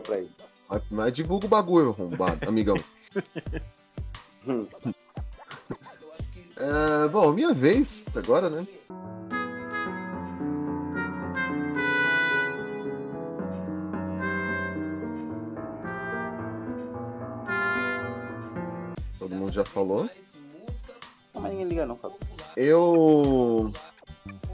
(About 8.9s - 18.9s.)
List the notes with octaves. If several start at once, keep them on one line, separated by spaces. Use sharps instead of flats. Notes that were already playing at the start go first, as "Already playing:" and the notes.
Already playing: F#3 E4
A2
B3 G#4
E4
G#4
F#3
F2
D3
F2
F#3 A#4
F2
C5
D3
C#3 B4
E3
C#3
G#3
C#3
E3
F#2
D#3
F#2
G3 C5
F#2
D#3
A#3
A2
A#1
F3 G4
A#3
A2
B3
A#2
A#1
G3 F4
B3
A#2
A2
F3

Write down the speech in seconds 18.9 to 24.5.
Todo mundo já falou. Mas ninguém liga não, Fábio. Eu.